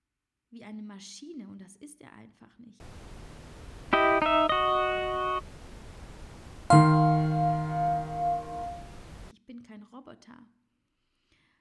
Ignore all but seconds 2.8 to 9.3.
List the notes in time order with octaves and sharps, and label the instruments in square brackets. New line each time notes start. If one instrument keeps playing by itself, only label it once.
[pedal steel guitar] E4 G4 D#5
D#4 E5
F#4 D#5
[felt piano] D#3 C6 [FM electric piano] F5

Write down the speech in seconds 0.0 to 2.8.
wie eine Maschine und das ist er einfach nicht.